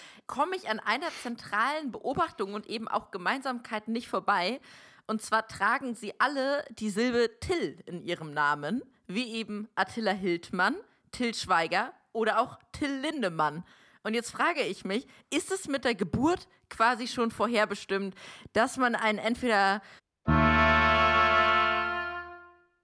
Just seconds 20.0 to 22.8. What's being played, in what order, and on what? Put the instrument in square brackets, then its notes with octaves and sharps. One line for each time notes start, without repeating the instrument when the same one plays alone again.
[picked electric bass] D#2 [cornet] A3 [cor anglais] F4 [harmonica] C#5 E5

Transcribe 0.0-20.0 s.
komme ich an einer zentralen Beobachtung und eben auch Gemeinsamkeit nicht vorbei. Und zwar tragen sie alle die Silbe Till in ihrem Namen, wie eben Attila Hildmann, Till Schweiger oder auch Till Lindemann. Und jetzt frage ich mich, ist es mit der Geburt quasi schon vorherbestimmt, dass man einen entweder